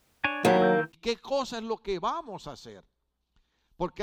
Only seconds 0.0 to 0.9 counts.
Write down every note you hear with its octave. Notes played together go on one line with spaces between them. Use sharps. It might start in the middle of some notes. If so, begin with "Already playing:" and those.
D4 C#5 G#5
D#2 F#3 A#3 B3 E4 G4
D#3 E6 G6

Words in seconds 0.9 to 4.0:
qué cosa es lo que vamos a hacer. Porque